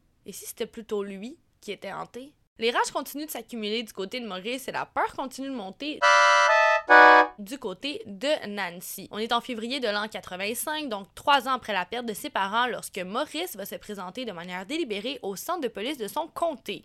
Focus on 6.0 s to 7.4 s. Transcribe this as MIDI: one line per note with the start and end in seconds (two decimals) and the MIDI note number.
6.02 6.46 74
6.02 6.46 77
6.02 6.46 83
6.02 6.46 88
6.02 6.46 90
6.02 6.46 91
6.48 6.76 75
6.48 6.76 76
6.48 6.76 81
6.90 7.20 63
6.90 7.20 66
6.90 7.20 71
6.90 7.20 74
6.90 7.20 78
6.90 7.20 80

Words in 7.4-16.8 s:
du côté de Nancy. On est en février de l'an 85, donc trois ans après la perte de ses parents, lorsque Maurice va se présenter de manière délibérée au centre de police de son comté.